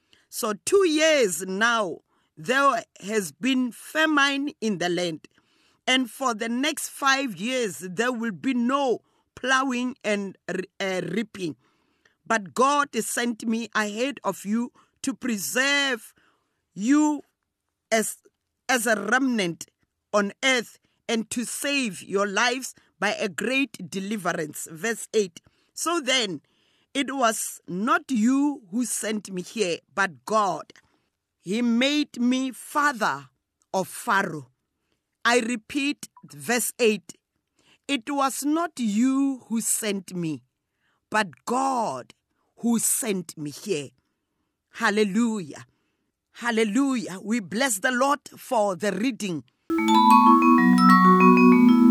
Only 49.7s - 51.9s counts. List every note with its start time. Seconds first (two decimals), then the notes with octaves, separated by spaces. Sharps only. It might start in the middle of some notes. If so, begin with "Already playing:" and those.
Already playing: E4
49.78 A3
49.88 A5
49.94 B3 B5
50.10 B3 C#6
50.26 E4
50.42 B3
50.58 F#3
50.73 F#3 E6
50.89 F#3 C#6
51.05 F#4
51.20 B3
51.37 B3
51.52 A3
51.68 E4